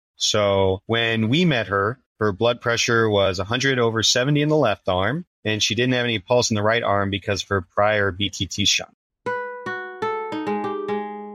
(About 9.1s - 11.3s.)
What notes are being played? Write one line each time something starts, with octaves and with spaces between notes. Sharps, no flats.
B4
F#4
A4
D#4
G#3
G4
G#3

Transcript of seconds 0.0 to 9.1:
So when we met her, her blood pressure was 100 over 70 in the left arm and she didn't have any pulse in the right arm because of her prior BTT shunt.